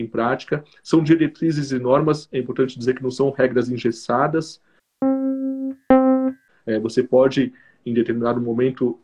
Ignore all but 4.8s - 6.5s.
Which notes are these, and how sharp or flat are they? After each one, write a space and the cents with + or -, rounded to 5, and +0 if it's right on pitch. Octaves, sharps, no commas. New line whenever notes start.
C4 +35
C4 +0